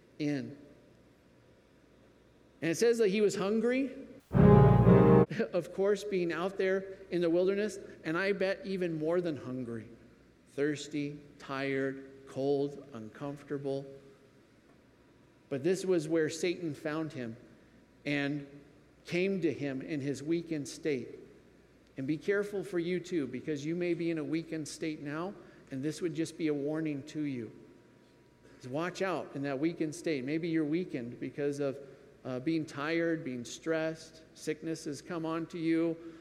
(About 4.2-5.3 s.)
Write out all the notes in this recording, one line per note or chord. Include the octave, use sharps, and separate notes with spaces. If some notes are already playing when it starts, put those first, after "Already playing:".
A#1 F2 C#3 F3 G3 G#3
C3 D#3 F#3 G#3